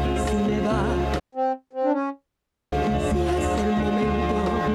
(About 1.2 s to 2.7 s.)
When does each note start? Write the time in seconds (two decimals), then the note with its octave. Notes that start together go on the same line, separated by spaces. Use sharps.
1.35 C4
1.73 C4
1.84 D4
1.92 C#4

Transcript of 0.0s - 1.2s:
si me va,